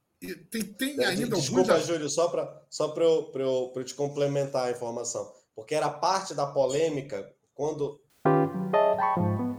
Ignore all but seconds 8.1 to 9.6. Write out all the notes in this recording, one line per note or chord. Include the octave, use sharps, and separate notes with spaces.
D#3 C#4 F4 G4 B4
F#3
G#4 C#5 D#5 E5 A5
G5 A5 B5 C#6
G#2 F3
B3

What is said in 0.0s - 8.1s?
tem, tem ainda Desculpa, alguns... Júlio, só para só eu, eu, eu te complementar a informação. Porque era parte da polêmica quando.